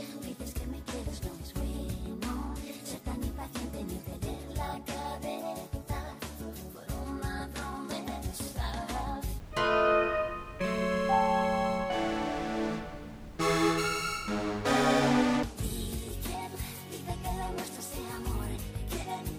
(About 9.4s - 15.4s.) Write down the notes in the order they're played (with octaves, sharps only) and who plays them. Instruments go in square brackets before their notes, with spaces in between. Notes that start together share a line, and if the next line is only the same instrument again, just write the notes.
[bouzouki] A3 F4 B4 [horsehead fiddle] D#5
[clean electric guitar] F#3 A3 [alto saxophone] C#5 [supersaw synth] C6 E6
[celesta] G5 A5
[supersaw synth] E3 A3 D4 [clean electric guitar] F#5
[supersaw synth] E3 G#4 C#6 E6 A6 C7
E6 F6 C#7
G#2
C#3 B3 C#4 D#5 G5 A6
B3 D4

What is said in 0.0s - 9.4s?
dices que me quieres no es bueno. Ser tan impaciente ni perder la cabeza por una promesa.